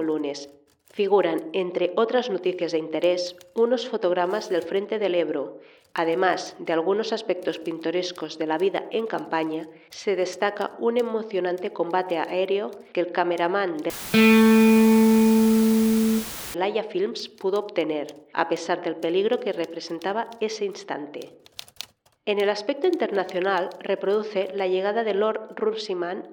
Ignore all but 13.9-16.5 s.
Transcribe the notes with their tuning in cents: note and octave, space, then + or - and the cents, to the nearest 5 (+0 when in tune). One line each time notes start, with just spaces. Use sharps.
A3 +15